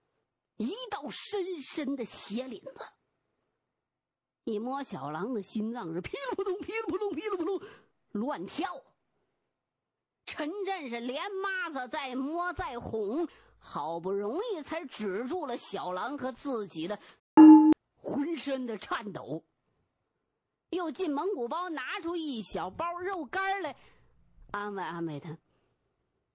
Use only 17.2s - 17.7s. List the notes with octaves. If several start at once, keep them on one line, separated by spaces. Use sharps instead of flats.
D#4